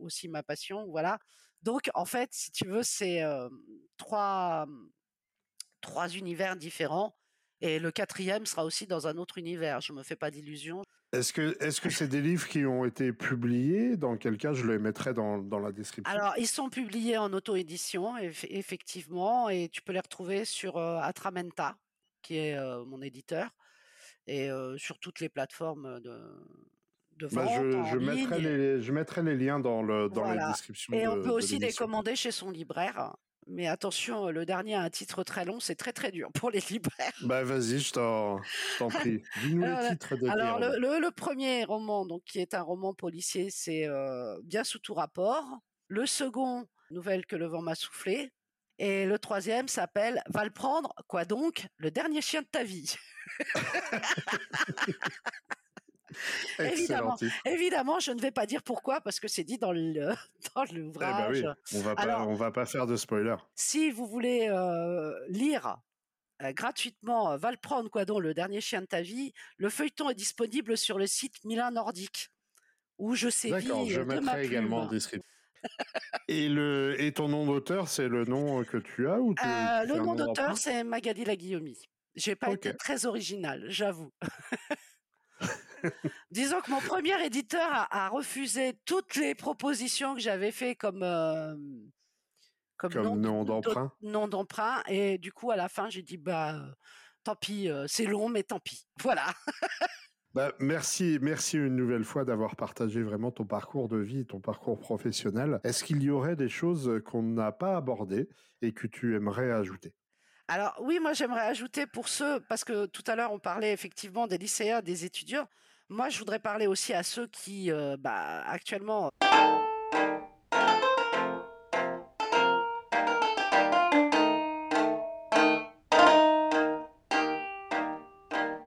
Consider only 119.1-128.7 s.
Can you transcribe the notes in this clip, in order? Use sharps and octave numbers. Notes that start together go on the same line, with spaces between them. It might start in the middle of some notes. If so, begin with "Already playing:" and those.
G4
D#3 G3 A#3 A4
D#3 G3 A#3
C3 F3 A3 A#4
G4
A4
C5
A#4
C3 F3 A3
C3 F3 A#3
A4
C3 F3 A#3 A#4
D#3 G3 A#3
A#4
A4
G4
D#3 G3 A#3 G4
F4
D4
D#3 A3 D#4
D#3 A3
D#3 A3
D#3 A3 D#4
F4
D#4
D#3 A#3
D#3 A#3 G4
D#3 G3 A#3
D#3 G3 A#3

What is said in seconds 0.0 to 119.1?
aussi ma passion. Voilà. Donc en fait, si tu veux, c'est trois trois univers différents et le quatrième sera aussi dans un autre univers. Je me fais pas d'illusions. Est-ce que est-ce que c'est des livres qui ont été publiés? Dans quel cas je les mettrai dans, dans la description? Alors ils sont publiés en auto-édition effectivement et tu peux les retrouver sur euh, Atramenta qui est euh, mon éditeur et euh, sur toutes les plateformes de de bah, je mettrai les je mettrai les liens dans le dans la description. Et on peut aussi les commander chez son libraire. Mais attention, le dernier a un titre très long, c'est très très dur pour les libraires. Bah vas-y, je t'en, prie. Dis-nous le titre de Alors le, le, premier roman, donc qui est un roman policier, c'est euh, Bien sous tout rapport. Le second, Nouvelle que le vent m'a soufflé. Et le troisième s'appelle Va le prendre, quoi donc Le dernier chien de ta vie? évidemment, évidemment, je ne vais pas dire pourquoi parce que c'est dit dans le dans l'ouvrage. Eh ben on va pas on va pas faire de spoiler. Si vous voulez euh, lire euh, gratuitement euh, va le prendre quoi donc le dernier chien de ta vie, le feuilleton est disponible sur le site Milan Nordique où je sais D'accord, je mettrai également en description. et le et ton nom d'auteur, c'est le nom que tu as ou Le nom d'auteur, c'est Magali Laguillaumy. J'ai pas été très original, j'avoue. Disons que mon premier éditeur a, refusé toutes les propositions que j'avais fait comme euh, comme, nom, d'emprunt. Nom d'emprunt et du coup à la fin j'ai dit bah euh, tant pis euh, c'est long mais tant pis voilà. Bah, merci, merci une nouvelle fois d'avoir partagé vraiment ton parcours de vie, ton parcours professionnel. Est-ce qu'il y aurait des choses qu'on n'a pas abordées et que tu aimerais ajouter? Alors oui, moi j'aimerais ajouter pour ceux, parce que tout à l'heure on parlait effectivement des lycéens, des étudiants. Moi, je voudrais parler aussi à ceux qui, euh, bah, actuellement,